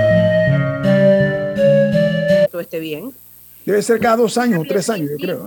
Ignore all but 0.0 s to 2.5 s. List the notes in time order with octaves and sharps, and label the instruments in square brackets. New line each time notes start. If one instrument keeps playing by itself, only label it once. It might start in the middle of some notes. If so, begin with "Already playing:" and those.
Already playing: [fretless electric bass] A2 [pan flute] D#5
[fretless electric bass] F3
C#3
[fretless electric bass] G3 [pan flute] D5
[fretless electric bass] D3
[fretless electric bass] G#3 [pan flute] C#5
[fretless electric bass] E3 [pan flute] D5
[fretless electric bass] F#3 [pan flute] D5